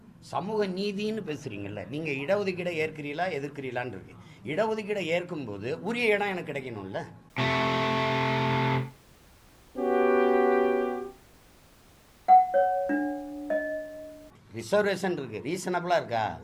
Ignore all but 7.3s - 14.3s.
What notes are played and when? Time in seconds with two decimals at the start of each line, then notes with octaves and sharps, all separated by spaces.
7.38 C3 A3
9.77 B3 C#4 F#4 G4
12.28 F#5
12.54 C#5
12.89 D4
13.50 D#5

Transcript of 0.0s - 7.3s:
சமூக நீதின்னு பேசுறீங்கல்ல நீங்க இடஒதுக்கீடை ஏற்கிறீங்களா எதிர்க்கிறீங்களான்னு இருக்கு. இடஒதுக்கீடை ஏற்கும்போது உரிய இடம் எனக்கு கிடைக்கணும்ல.